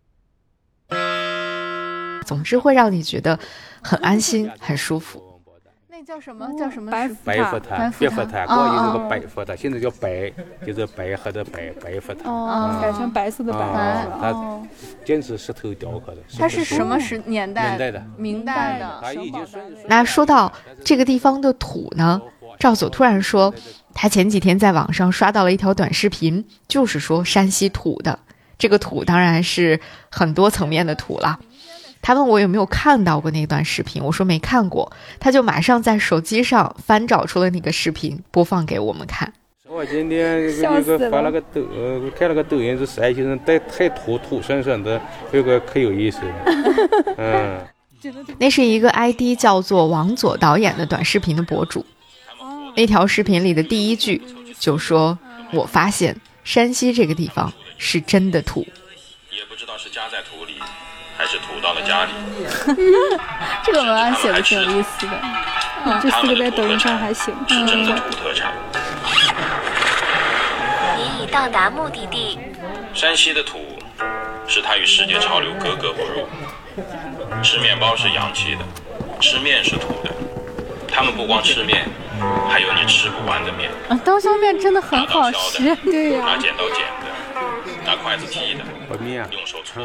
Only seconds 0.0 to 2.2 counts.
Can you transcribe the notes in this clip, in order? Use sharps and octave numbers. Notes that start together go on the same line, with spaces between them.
F3 D#5 E6 G#6 B6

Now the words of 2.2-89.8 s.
总之，会让你觉得。很安心，很舒服。那叫什么？叫什么？白白佛塔，白佛塔，过去那个白佛塔，现在叫白，就是白和的白，白佛塔。哦，改成白色的白。它坚持石头雕刻的。它是什么时年代？明代的。明代的。那说到这个地方的土呢？赵所突然说，他前几天在网上刷到了一条短视频，就是说山西土的。这个土当然是很多层面的土了。他问我有没有看到过那段视频，我说没看过，他就马上在手机上翻找出了那个视频，播放给我们看。我今天那个发了个抖，看了个抖音，是山西人带太土土生生的，这个可有意思了。嗯，那是一个 ID 叫做王佐导演的短视频的博主。那条视频里的第一句就说：“我发现山西这个地方是真的土。”也不知道是家在土里。还是土到了家里。这个文案写的挺有意思的。嗯这四个在抖音上还行。是真的土特产。到达目的地。山西的土，使它与世界潮流格格不入。吃面包是洋气的，吃面是土的。他们不光吃面，还有你吃不完的面。啊，刀削面真的很好吃， 对呀、拿剪刀剪的，拿筷子剔的，用手搓。